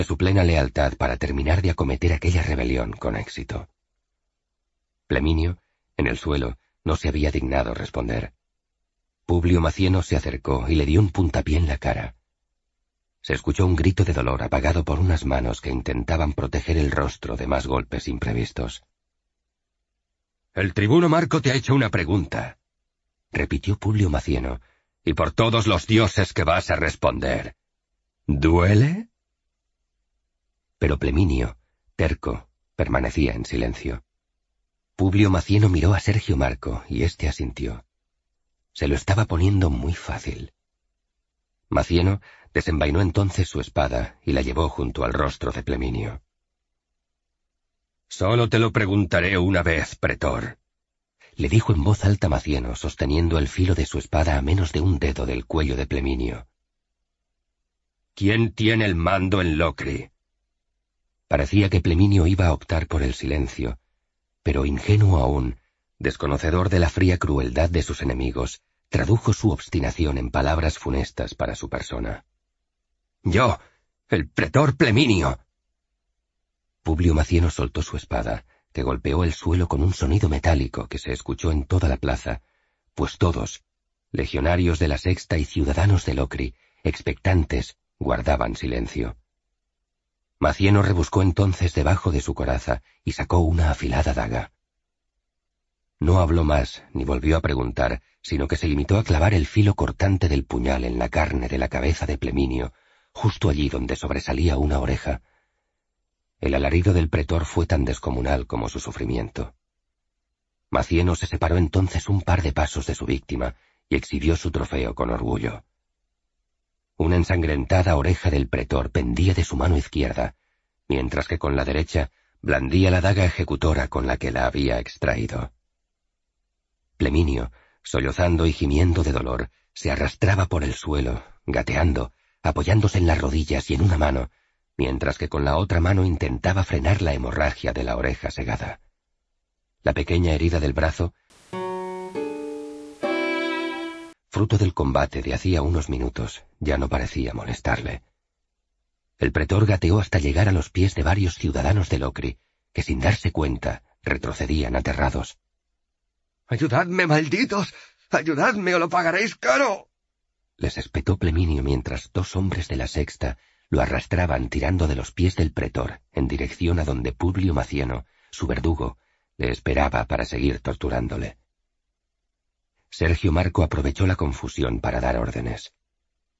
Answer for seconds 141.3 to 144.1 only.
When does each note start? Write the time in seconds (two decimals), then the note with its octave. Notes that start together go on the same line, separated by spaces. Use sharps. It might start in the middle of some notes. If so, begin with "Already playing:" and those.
141.53 F#3
142.15 D4 G#4 A4
143.03 C4 E4 F#4 D5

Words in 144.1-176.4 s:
fruto del combate de hacía unos minutos, ya no parecía molestarle. El pretor gateó hasta llegar a los pies de varios ciudadanos de Locri, que sin darse cuenta retrocedían aterrados. ¡Ayudadme, malditos! ¡Ayudadme o lo pagaréis caro! Les espetó Pleminio mientras dos hombres de la sexta lo arrastraban tirando de los pies del pretor en dirección a donde Publio Macieno, su verdugo, le esperaba para seguir torturándole. Sergio Marco aprovechó la confusión para dar órdenes.